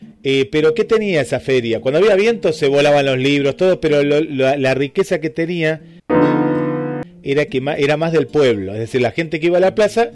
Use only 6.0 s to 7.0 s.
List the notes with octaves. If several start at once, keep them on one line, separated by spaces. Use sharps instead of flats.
D3 F3 B3 D#4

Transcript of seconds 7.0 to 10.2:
era que era más del pueblo, es decir, la gente que iba a la plaza